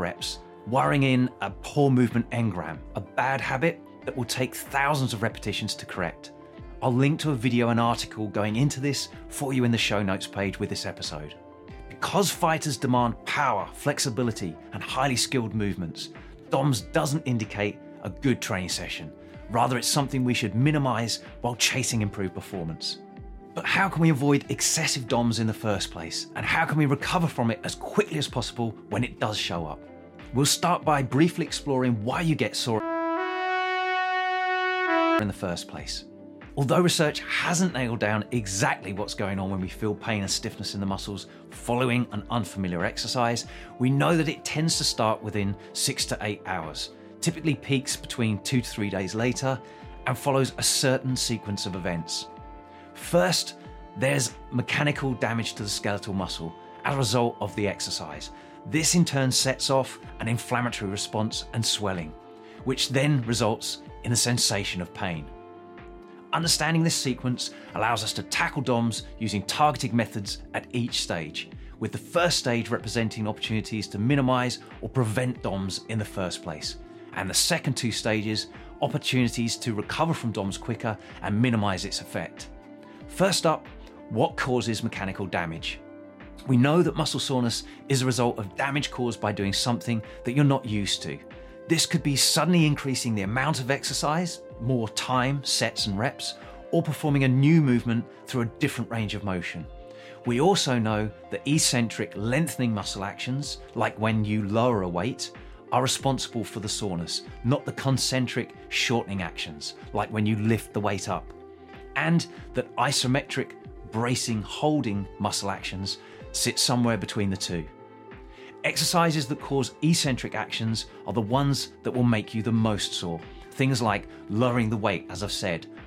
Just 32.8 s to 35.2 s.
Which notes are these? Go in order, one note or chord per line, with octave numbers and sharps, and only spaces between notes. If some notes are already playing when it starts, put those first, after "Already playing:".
Already playing: E4
F#4
E4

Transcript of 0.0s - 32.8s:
reps, wiring in a poor movement engram, a bad habit that will take thousands of repetitions to correct. I'll link to a video and article going into this for you in the show notes page with this episode. Because fighters demand power, flexibility, and highly skilled movements, DOMS doesn't indicate a good training session. Rather, it's something we should minimize while chasing improved performance. But how can we avoid excessive DOMS in the first place? And how can we recover from it as quickly as possible when it does show up? We'll start by briefly exploring why you get sore